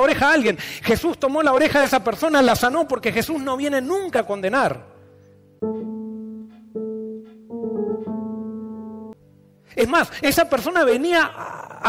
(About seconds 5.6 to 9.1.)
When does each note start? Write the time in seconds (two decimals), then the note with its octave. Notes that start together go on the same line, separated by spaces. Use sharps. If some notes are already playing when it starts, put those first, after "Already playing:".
5.62 A3 A4
5.80 A3 A4
6.75 A3 A4
7.50 A#3 A#4
7.63 A3 A4
7.75 G#3 G#4
7.88 A3 A4
8.07 A3 A4